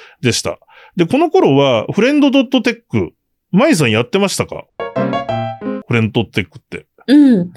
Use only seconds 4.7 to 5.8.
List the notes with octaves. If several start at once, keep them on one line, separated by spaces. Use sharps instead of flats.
A#4 C#5
C3 G3 A#3 C#4 C5 E5
C#5 F5
A#2 E5 G5
G#3 C4